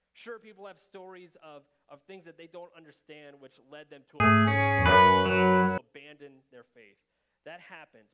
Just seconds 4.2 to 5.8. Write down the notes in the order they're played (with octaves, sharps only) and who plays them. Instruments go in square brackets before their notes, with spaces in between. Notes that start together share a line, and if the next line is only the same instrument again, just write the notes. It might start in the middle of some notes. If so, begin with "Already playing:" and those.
Already playing: [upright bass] G#2 [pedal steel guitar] A3 G#4
[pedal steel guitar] C#4
[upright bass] E2
[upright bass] F#2 [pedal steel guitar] B4
[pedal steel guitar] F#3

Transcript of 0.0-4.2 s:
Sure, people have stories of, of things that they don't understand, which led them to